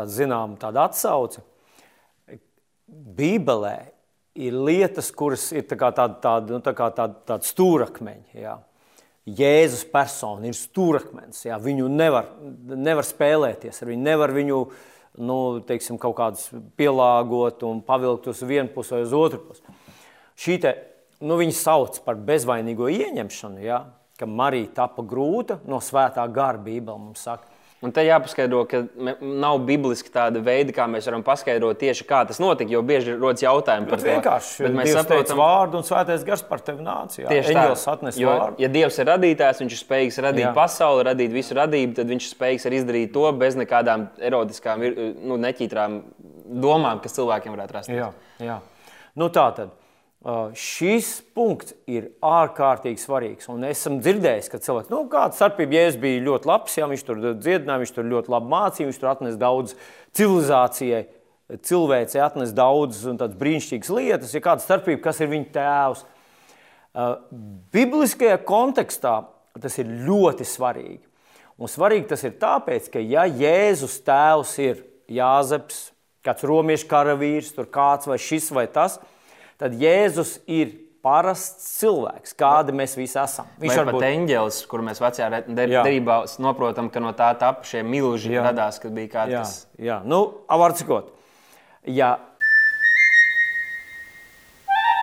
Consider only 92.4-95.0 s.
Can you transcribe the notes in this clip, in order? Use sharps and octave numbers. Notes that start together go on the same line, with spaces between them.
A6
A#6
C7
A#6
G5
A5
A#5